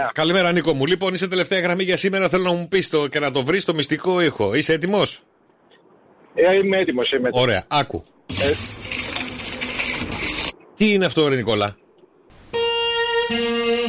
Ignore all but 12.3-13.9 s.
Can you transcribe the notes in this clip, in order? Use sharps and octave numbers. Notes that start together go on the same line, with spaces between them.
A#4
A#3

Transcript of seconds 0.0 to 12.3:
Κα- καλημέρα Νίκο μου. Λοιπόν, είσαι τελευταία γραμμή για σήμερα. Θέλω να μου πεις το και να το βρεις το μυστικό ήχο. Είσαι έτοιμος; Ε, είμαι έτοιμος, είμαι έτοιμος. Ωραία, άκου. Ε, Τι είναι αυτό, ρε Νικόλα;